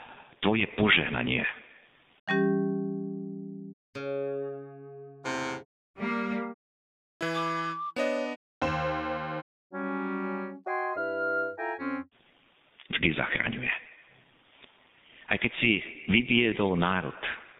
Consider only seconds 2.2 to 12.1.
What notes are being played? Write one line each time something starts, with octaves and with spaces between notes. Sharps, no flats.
E3 G3 C#4 G4
C#3
E2 A2 C3
G3 A#3
E3 E4
D6
B3 D4 C#5 D#5
D#2 C5 E7
F#3 G3 C#4
F#4 D#5 G5 G#5 C6
G2 E4 B4 F6
E4 F4 A4 G5 G#5 A#5
F2 C4 C#4